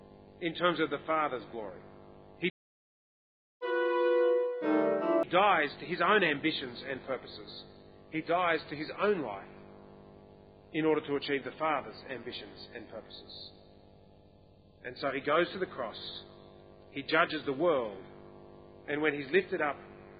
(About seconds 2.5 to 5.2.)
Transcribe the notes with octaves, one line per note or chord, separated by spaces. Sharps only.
F4 F#4 B4
D#3 G3 A3 D#4 A4
F3 D4 E4 E5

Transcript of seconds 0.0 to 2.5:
in terms of the Father's glory. He